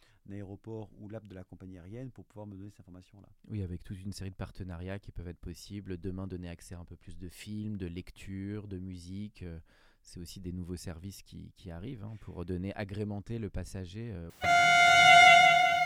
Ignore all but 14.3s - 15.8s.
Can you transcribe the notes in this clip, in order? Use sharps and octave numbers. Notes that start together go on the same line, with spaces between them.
F5 F#5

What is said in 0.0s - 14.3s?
aéroport ou l'app de la compagnie aérienne pour pouvoir me donner cette information-là. Oui, avec toute une série de partenariats qui peuvent être possibles. Demain, donner accès à un peu plus de films, de lecture, de musique. euh, C'est aussi des nouveaux services qui, qui arrivent hein, pour donner, agrémenter le passager euh,